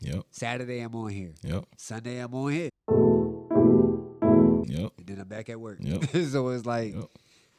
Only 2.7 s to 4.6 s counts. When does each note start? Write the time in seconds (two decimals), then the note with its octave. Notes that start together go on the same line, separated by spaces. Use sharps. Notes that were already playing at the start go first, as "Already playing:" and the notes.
2.88 E2 B2 A3 A4
3.51 E4
3.55 E2 B2 A3 G4
4.22 E2 B2 A3 E4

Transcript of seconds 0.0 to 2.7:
Yep. Saturday I'm on here. Yep. Sunday I'm on here.